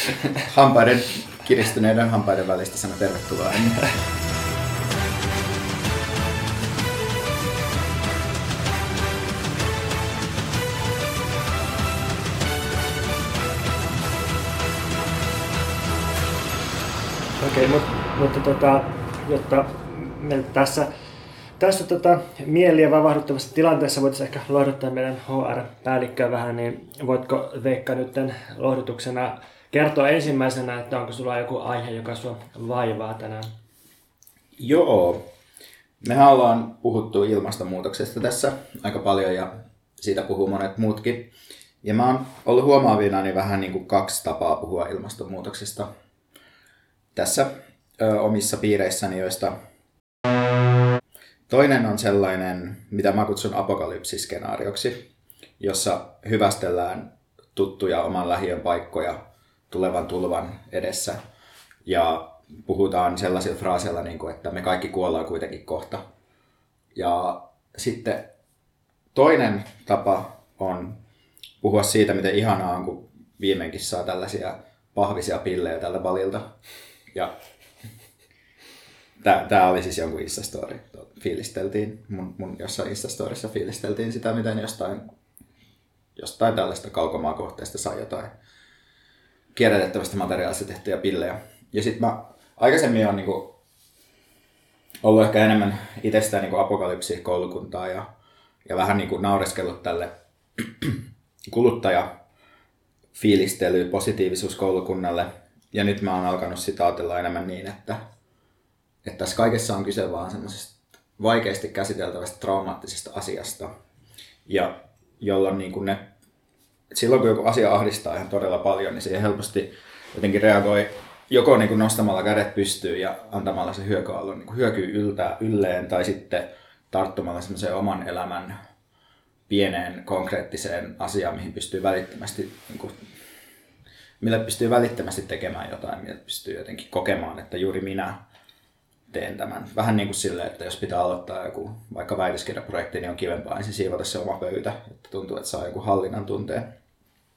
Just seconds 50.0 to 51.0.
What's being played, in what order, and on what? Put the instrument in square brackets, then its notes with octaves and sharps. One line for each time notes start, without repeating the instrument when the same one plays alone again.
[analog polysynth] B2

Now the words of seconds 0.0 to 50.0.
hampaiden, kiristyneiden hampaiden välistä sana tervetuloa. Okei, okay, mutta, mutta tota, jotta tässä, tässä tota, mieliä vavahduttavassa tilanteessa voitaisiin ehkä lohduttaa meidän HR-päällikköä vähän, niin voitko Veikka nyt lohdutuksena kertoa ensimmäisenä, että onko sulla joku aihe, joka sua vaivaa tänään? Joo. Mehän ollaan puhuttu ilmastonmuutoksesta tässä aika paljon ja siitä puhuu monet muutkin. Ja mä oon ollut huomaavina niin vähän niin kuin kaksi tapaa puhua ilmastonmuutoksesta tässä ö, omissa piireissäni, joista